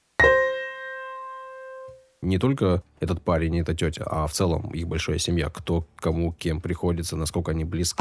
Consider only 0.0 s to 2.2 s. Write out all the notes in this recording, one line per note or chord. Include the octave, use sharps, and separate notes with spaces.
C5 A#6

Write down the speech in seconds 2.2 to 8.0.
Не только этот парень и эта тетя, а в целом их большая семья. Кто кому кем приходится, насколько они близки.